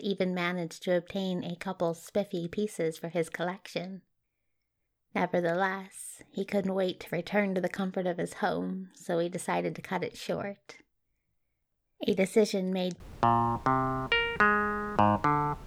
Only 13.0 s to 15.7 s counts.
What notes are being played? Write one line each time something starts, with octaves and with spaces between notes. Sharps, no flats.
A#2
C3
A#4
G#3
G#2
D3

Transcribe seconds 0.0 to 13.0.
even managed to obtain a couple spiffy pieces for his collection. Nevertheless, he couldn't wait to return to the comfort of his home, so he decided to cut it short. A decision made